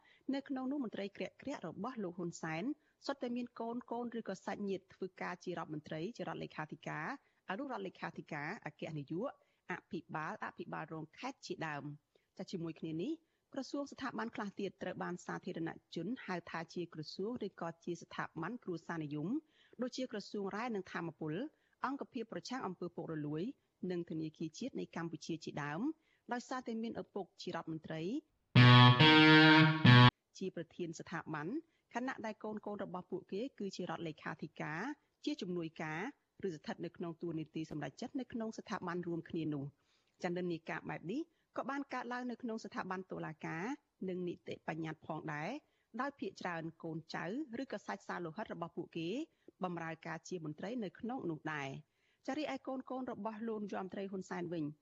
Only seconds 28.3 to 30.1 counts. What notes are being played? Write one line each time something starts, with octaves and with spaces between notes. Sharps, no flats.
B2
D#3
B2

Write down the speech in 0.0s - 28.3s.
នៅក្នុងនោះមន្ត្រីក្រាក់ក្រាក់របស់លោកហ៊ុនសែនសុទ្ធតែមានកូនកូនឬក៏សាច់ញាតិធ្វើការជារដ្ឋមន្ត្រីជារដ្ឋលេខាធិការអនុរដ្ឋលេខាធិការអគ្គនាយកអភិបាលអភិបាលរងខេត្តជាដើមចាជាមួយគ្នានេះក្រសួងស្ថាប័នខ្លះទៀតត្រូវបានសាធារណជនហៅថាជាក្រសួងឬក៏ជាស្ថាប័នគ្រួសារនិយមដូចជាក្រសួងរ៉ែនិងធម្មពលអង្គភាពប្រឆាំងអំពើពុករលួយនិងធនាគារជាតិនៃកម្ពុជាជាដើមដោយសារតែមានឪពុកជារដ្ឋមន្ត្រី